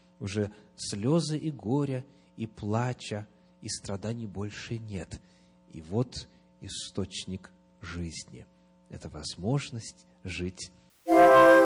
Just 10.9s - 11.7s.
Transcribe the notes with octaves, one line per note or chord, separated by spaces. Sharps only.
E4 G4 C5 F5
C6